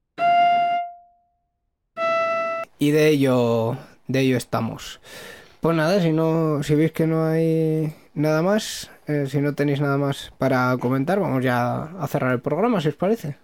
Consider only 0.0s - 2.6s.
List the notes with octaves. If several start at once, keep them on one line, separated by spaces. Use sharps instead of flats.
F5
E5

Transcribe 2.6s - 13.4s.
y, y de ello de ello estamos. Pues nada, si no si veis que no hay nada más, eh, si no tenéis nada más para comentar, vamos ya a cerrar el programa, si os parece.